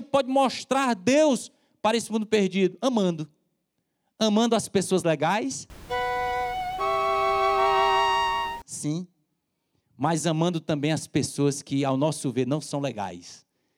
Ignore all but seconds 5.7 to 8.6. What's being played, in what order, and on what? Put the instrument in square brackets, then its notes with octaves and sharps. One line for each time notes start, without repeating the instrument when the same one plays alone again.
[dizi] B4 [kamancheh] F#5
[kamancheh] G4 E5 [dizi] C#6
[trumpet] A#5